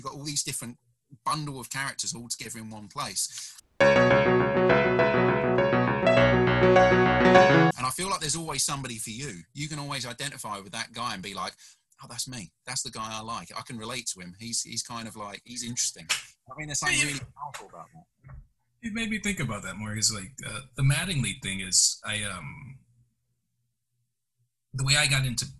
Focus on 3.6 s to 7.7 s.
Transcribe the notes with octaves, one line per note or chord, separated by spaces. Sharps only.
C#2 C#5
B2 F#3 C#5
C#2 C#5
B2 F#3
C#2
B2 F#3
C#2 B4 E5
B2 F#3
C#2 B4 E5
B2 F#3
C#2
B2 F#3
C#2 C#5
B2 F#3
C#2
B2 F#3 E5
B1 C#5
B2 F#3
B1
B2 F#3
B1 C#5 F#5
B2 F#3
B1
B2 F#3
C#2 C#5 F#5
C#3 E3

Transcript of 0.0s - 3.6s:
got all these different bundle of characters all together in one place.